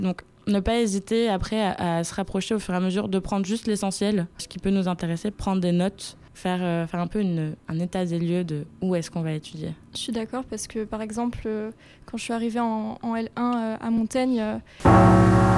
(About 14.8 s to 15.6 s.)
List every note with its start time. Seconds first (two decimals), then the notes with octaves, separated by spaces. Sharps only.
14.85 B1 A2 F#3